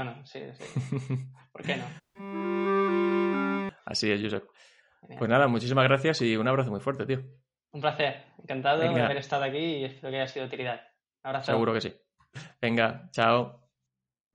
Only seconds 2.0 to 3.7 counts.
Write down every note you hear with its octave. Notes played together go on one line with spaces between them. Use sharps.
G3
E4
F4
G4
F4
F4
C#4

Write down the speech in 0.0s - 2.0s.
bueno. Sí, sí. ¿Por qué no?